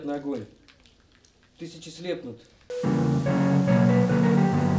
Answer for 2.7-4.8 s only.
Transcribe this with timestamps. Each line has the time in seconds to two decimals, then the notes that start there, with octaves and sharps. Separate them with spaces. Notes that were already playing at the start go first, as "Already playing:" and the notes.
Already playing: B4
2.83 E2 C#3 E3 G3 A#3
3.26 D2 C#3 F#3 C#4 C#5
3.67 B2 F#3 A#3 C#5
3.89 B4
4.09 D2 D3 F#3 A#3 B4
4.23 A#4
4.37 G4
4.52 G2 D3 F#3 B3